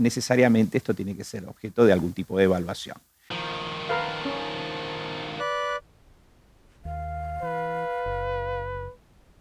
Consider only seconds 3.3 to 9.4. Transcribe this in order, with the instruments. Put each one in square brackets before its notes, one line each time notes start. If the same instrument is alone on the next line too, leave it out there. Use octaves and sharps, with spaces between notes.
[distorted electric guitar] D#3 F3
[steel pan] A#4 B4 F5 [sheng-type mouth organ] A5
[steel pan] C#4
[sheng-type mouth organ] B4 D5 F#6
[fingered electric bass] D#2 [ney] F5
[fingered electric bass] E3 [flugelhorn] B4
[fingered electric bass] F#1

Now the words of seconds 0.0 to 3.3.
necesariamente esto tiene que ser objeto de algún tipo de evaluación,